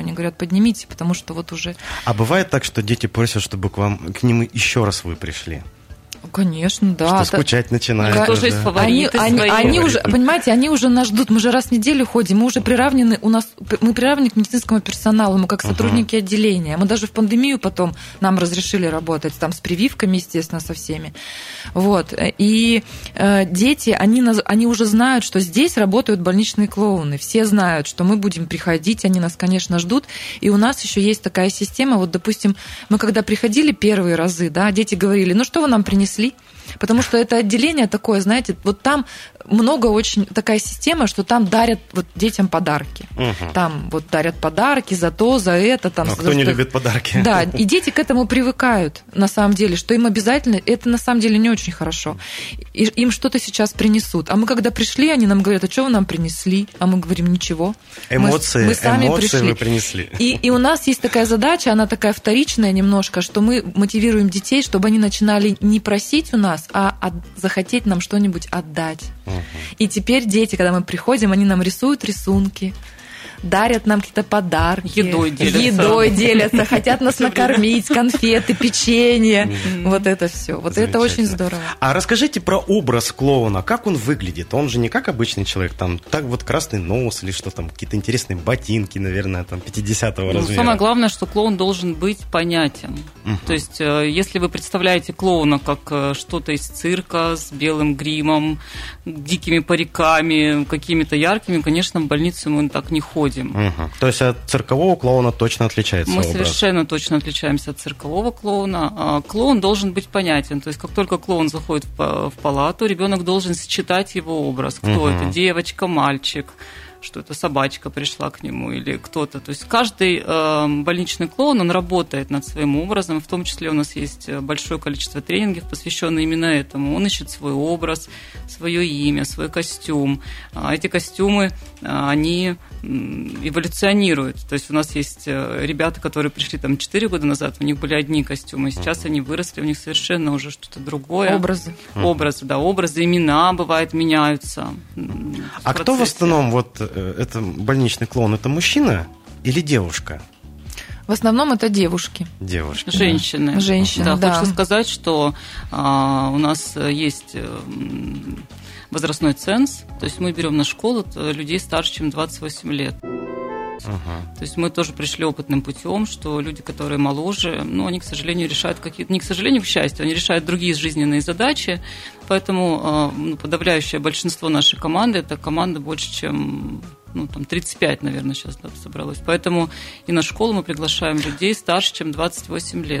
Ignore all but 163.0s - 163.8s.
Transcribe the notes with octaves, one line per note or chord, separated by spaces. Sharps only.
C3 F#3 B3 E4 E5
C5
A4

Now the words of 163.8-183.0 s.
Uh-huh. То есть мы тоже пришли опытным путем, что люди, которые моложе, ну, они, к сожалению, решают какие-то, не к сожалению, к счастью, они решают другие жизненные задачи, поэтому а, ну, подавляющее большинство нашей команды– это команда больше, чем ну, там 35, наверное, сейчас да, собралось. Поэтому и на школу мы приглашаем людей старше, чем 28 лет.